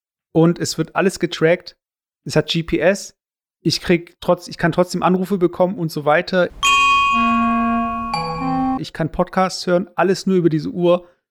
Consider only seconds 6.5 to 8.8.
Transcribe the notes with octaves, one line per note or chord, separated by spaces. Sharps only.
C#6 D#7 F7
A#3
E3 G#5
C4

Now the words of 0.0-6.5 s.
und es wird alles getrackt. Es hat GPS. ich krieg trotz, ich kann trotzdem Anrufe bekommen und so weiter.